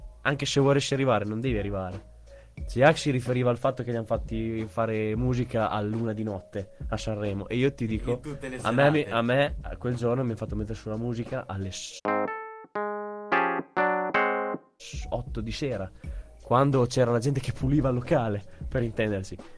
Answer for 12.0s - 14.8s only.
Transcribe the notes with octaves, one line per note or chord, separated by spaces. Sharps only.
G#2 C4
A4
G#3
F3 C#4 G4 G#4 A5
F#3 D4 D5
G#3 C4 C5 C#5 F#5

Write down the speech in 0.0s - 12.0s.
Anche se vorresti arrivare, non devi arrivare. J-Ax si riferiva al fatto che gli hanno fatti fare musica a luna di notte a Sanremo. E io ti dico, a me, a me a quel giorno mi ha fatto mettere sulla musica alle